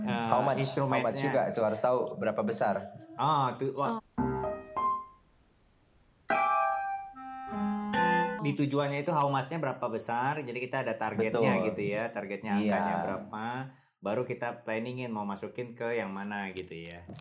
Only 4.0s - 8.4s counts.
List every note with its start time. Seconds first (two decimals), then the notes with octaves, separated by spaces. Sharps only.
4.18 C2
4.43 D#5
4.77 C6
6.30 E5 G5 G#5 D6
7.15 C4
7.49 G#3
7.94 F3 C4 B4 A5